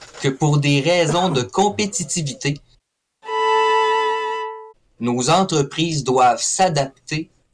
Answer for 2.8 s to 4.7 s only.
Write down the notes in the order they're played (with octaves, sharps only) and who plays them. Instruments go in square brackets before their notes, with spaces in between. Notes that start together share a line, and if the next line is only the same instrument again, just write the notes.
[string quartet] A4 A5 B5